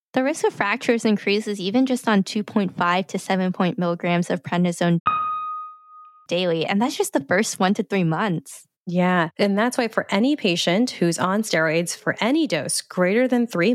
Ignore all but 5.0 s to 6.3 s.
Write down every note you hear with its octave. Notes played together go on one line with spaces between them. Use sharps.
D#6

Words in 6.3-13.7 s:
daily, and that's just the first one to three months. Yeah. And that's why for any patient who's on steroids for any dose greater than three